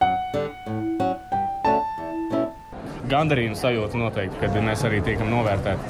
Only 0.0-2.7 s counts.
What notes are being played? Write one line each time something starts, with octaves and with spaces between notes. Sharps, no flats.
F#2 F#5
D3 G3
A2
F#3 C#4 F#4
G2 G5
D3 A3 C#4 F#4 A5
E2
B2 A3 C#4 E4